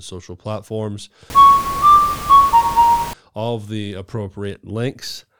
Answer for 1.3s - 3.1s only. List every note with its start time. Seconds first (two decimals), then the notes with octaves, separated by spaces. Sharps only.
1.35 C#6
1.82 D6
2.29 C#6
2.53 A#5
2.77 A#5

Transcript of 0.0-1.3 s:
social platforms.